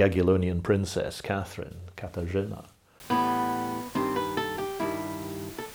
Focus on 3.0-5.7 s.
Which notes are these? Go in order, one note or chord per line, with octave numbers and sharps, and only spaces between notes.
A2 E3 G3 B3
G2 D#3 G3 C4
B4
A4
G4
G2 D#3 G3 E4
A4